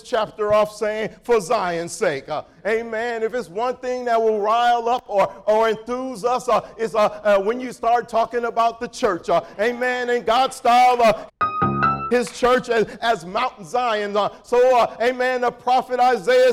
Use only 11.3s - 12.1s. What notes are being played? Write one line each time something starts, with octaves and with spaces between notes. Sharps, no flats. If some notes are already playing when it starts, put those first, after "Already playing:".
D#6
C#2 D#6
E6